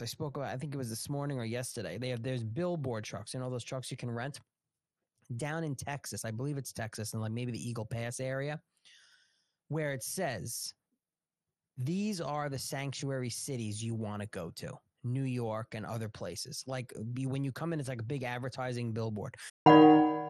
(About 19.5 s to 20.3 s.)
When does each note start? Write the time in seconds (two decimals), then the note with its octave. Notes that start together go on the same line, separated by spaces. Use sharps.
19.66 D#3 D5 F#5 B5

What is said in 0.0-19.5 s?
I spoke about. I think it was this morning or yesterday. They have there's billboard trucks. You know those trucks you can rent down in Texas. I believe it's Texas and like maybe the Eagle Pass area, where it says these are the sanctuary cities you want to go to. New York and other places. Like when you come in, it's like a big advertising billboard.